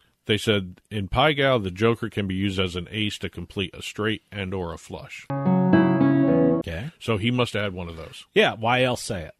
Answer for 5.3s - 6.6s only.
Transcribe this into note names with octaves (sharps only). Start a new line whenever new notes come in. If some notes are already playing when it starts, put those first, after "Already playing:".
Already playing: C#3
F#3
C#3 E4
C#4
E2